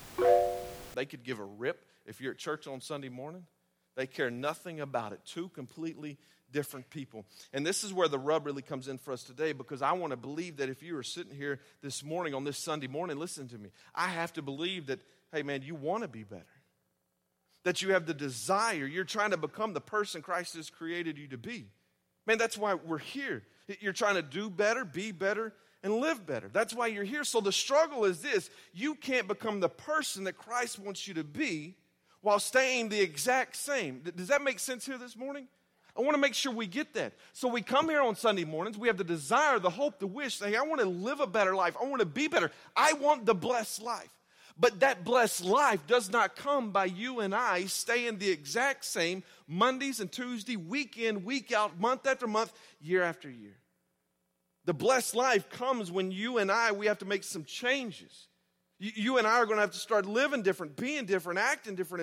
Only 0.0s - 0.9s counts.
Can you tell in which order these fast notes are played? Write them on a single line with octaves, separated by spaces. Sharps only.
F#4 B4 F5 D5